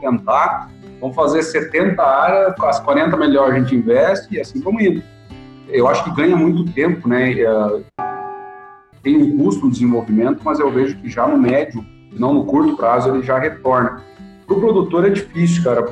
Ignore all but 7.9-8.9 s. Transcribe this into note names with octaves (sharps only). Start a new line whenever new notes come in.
G4 F#5 G#5 D6